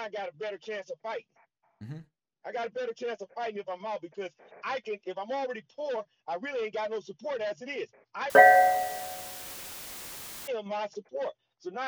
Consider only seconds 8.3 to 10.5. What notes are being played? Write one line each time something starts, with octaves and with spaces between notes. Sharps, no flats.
C#5 D#5 F5 F#5